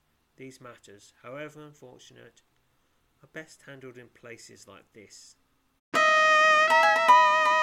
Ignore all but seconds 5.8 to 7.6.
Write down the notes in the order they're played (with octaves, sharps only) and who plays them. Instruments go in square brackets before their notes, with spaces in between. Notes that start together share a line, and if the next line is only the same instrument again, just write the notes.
[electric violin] D#5 [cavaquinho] E5
[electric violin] E5 [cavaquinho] A#5
[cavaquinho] G#5
A#5
[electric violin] D#5 [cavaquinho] B5
[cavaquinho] B5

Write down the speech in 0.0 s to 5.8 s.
These matters, however unfortunate, are best handled in places like this,